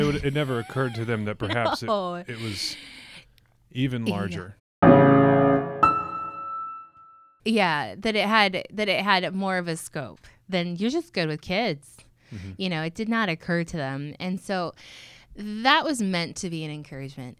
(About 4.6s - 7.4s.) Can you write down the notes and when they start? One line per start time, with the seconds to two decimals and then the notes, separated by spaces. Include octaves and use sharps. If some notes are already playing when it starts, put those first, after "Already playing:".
4.82 A1 C#3
5.83 E6